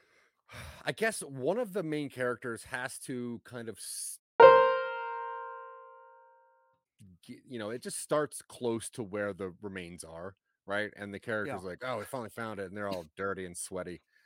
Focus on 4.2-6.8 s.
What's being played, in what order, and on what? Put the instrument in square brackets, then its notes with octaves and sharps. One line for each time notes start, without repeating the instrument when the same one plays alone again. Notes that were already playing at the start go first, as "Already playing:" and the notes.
[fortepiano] A#4 C5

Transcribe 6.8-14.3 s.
you know, it just starts close to where the remains are, right? And the character's like, oh, we finally found it. And they're all dirty and sweaty.